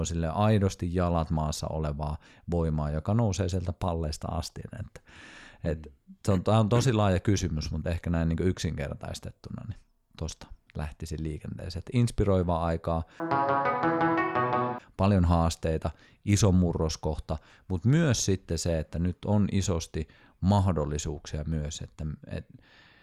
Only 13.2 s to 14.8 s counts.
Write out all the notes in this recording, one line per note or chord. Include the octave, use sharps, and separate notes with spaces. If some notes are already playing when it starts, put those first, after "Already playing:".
Already playing: E3
C#3
C#3
B3
E3
E3
F#4
B2
B2